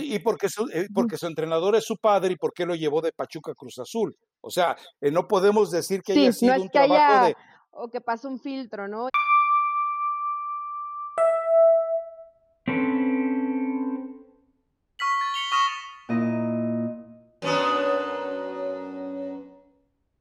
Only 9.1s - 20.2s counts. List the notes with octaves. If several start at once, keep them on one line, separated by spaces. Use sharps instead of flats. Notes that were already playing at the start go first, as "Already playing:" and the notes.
D6
E5
C4 C#4 A4 B4
C#6 F6 B6 F#7
A6
C#7 F7 G7
C#6 D#6 F6 A#6 E7
A#2 E4 D#5
F#2 B3 D4